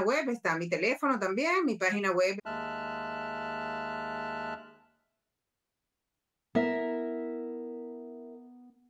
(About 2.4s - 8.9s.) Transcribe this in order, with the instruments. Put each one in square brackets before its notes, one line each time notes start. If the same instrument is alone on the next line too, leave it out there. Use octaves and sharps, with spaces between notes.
[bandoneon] D#2 G#3 E5 A5 F6 F#6
[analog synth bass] B3 [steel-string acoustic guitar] E4 A#4 E5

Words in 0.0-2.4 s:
web está mi teléfono también, mi página web